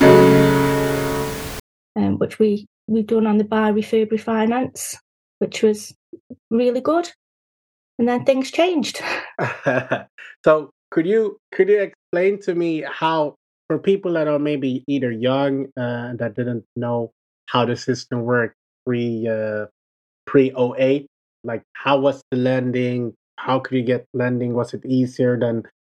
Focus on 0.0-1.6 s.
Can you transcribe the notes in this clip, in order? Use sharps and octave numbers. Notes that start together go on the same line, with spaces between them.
C#3 F#3 G#3 A3